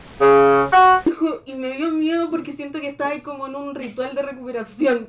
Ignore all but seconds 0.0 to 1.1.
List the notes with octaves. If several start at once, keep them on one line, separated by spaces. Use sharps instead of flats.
C#3
F#4